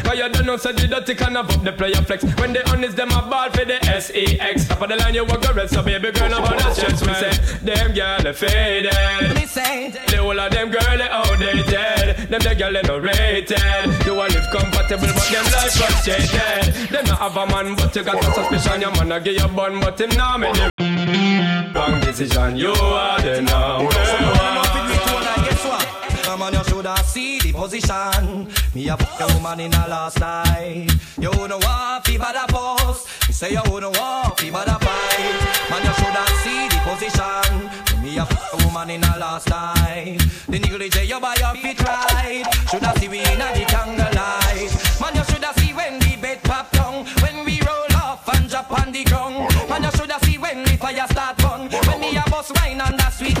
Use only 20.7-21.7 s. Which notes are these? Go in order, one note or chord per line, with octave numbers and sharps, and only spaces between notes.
F3
F3
F3
G3
F3